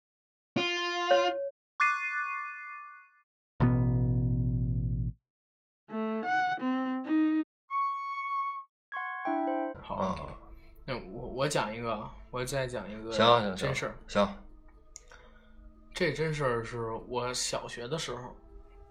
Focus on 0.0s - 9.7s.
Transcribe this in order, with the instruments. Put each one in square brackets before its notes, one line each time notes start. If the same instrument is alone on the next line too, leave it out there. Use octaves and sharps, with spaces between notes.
[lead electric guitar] F4
[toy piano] C#5
[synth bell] C#6 D6 F#6 A6 C7 D#7
[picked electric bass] A1 B2 B3
[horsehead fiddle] A3
F#5
C4
D#4
[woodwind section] C#6
[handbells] F#5 C6 C#6 G#6
D4 E4 E5 G5
C5